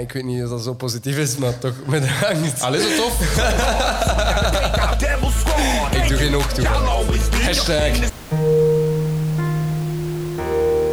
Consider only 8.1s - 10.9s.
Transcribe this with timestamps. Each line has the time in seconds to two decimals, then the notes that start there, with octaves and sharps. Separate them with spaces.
8.31 D#3
9.38 F4
10.38 D#2